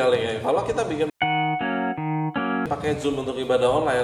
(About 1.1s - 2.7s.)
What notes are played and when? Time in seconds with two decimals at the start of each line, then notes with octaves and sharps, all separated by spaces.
1.22 D#3 F#5
1.61 F#3 A#3 C#4
1.98 D#3
2.36 F#3 A#3 C#4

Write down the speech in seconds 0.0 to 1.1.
kali ya, kalau kita bikin